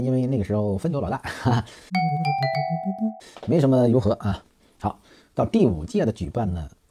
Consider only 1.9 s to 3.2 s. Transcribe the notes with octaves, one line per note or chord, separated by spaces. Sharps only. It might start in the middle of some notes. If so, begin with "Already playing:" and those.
F#3 F#5
E3
D3
E3
D3 G5
C#3
E5
D3 F#5
E3
G3
A3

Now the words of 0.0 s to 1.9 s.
因为那个时候汾酒老大，哈哈，